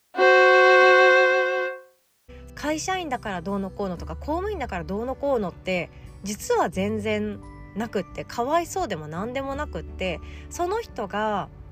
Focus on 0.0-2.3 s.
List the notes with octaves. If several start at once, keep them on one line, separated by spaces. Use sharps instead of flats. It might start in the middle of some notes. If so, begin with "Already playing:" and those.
F#4 C5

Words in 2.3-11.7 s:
会社員だからどうのこうのとか公務員だからどうのこうのって実は全然なくってかわいそうでも何でもなくってその人が